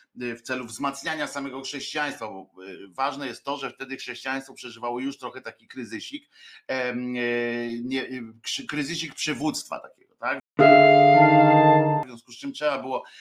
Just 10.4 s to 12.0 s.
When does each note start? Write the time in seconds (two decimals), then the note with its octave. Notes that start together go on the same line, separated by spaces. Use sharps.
10.59 D3 G#4 E5 F5
11.15 D#3 D#4 A5